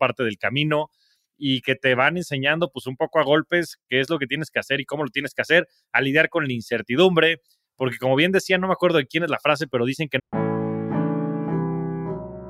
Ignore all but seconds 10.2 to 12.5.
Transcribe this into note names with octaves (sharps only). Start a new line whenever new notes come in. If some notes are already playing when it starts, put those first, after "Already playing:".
A2 E3 A3 C#4 E4
C#3 E3 A3 D4
C2 C3 E3
C#2 B2 F#3